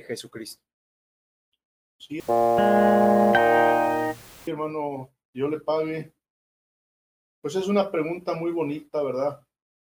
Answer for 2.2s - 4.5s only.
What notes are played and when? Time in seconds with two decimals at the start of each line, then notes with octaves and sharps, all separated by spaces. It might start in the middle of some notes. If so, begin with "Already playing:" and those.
2.29 A#2
2.58 G#3
3.35 D#4 A#4 G5